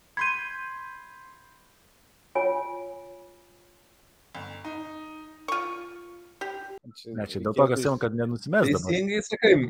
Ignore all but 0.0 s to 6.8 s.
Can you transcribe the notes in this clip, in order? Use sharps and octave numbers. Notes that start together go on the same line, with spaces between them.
B5 C6 G6 G#6 D#7
F4 C#5 G#5
G1
D#4
F4 C#6
G4